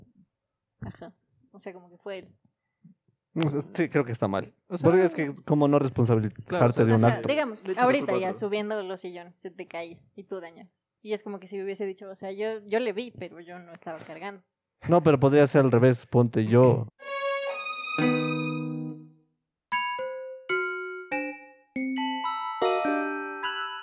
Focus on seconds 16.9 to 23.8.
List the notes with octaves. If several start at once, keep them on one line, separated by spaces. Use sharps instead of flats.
C#5
D#6
D#3 B3
B5 G#6 C#7 F7
C5
F#4 F6 C#7 F#7
D4 C5 G#5 A#6 D7 E7
C4 C#7
A5 B6 F#7
A#5 B5 E6
F#4 A#4 D#5 F5 D6 E6 A#6 D#7
D4 G4 G6
B5 E6 F#6 G#6 F7 F#7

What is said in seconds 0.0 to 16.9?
Ajá. O sea, como que fue él. Sí, creo que está mal. O sea, Porque es que como no responsabilizarte Claro, o sea, de un Ajá, acto. digamos, ahorita ya subiendo los sillones, se te cae y tú dañas. Y es como que si me hubiese dicho, o sea, yo, yo le vi, pero yo no estaba cargando. No, pero podría ser al revés. Ponte yo.